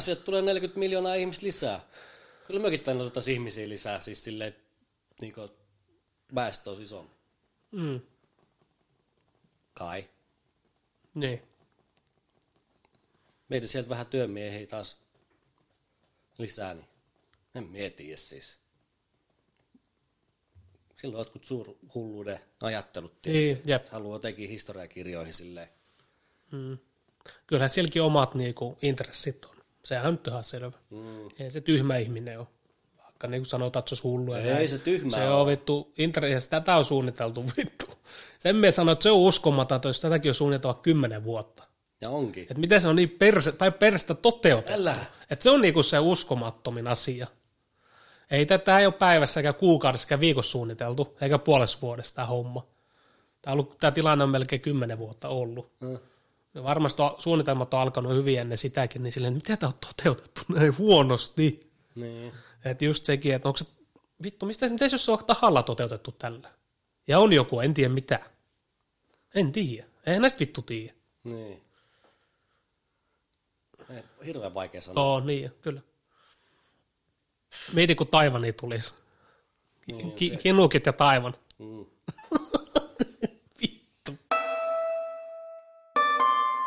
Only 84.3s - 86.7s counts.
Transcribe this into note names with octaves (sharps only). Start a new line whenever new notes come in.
E5
D5
C6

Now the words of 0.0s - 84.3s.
sieltä tulee 40 miljoonaa ihmistä lisää? Kyllä mekin tänne otetaan ihmisiä lisää, siis silleen, niinku väestö on isompi. Mm. Kai. Niin. Mieti sieltä vähän työmiehiä taas lisää, niin en mieti siis. Silloin jotkut suurhulluuden ajattelut, niin, jep. haluaa jotenkin historiakirjoihin silleen. Mm. Kyllähän sielläkin omat niinku, intressit on. Sehän on ihan selvä. Mm. Ei se tyhmä ihminen ole. Vaikka niin kuin sanotaan, että se olisi hullu. Ei näin. se tyhmä Se on vittu, intressissä tätä on suunniteltu vittu. Sen me sanoin, että se on uskomaton, jos tätäkin on suunniteltu kymmenen vuotta. Ja onkin. Että miten se on niin perse, tai perstä toteutettu. Älä. Että se on niinku se uskomattomin asia. Ei tätä ei ole päivässä eikä kuukaudessa eikä viikossa suunniteltu, eikä puolessa vuodessa tämä homma. Tämä, ollut, tämä tilanne on melkein kymmenen vuotta ollut. Mm. Ja varmasti suunnitelmat on alkanut hyvin ennen sitäkin, niin silleen, miten tämä on toteutettu näin huonosti. Niin. Että just sekin, että onko se, vittu, mistä, miten jos se on tahalla toteutettu tällä? Ja on joku, en tiedä mitä. En tiedä. Eihän näistä vittu tiedä. Niin. Hirveän vaikea sanoa. Oo, niin, kyllä. Mieti, kun Taivani tulisi. Niin, Ki-. Kinukit ja Taivan. Mm. Vittu.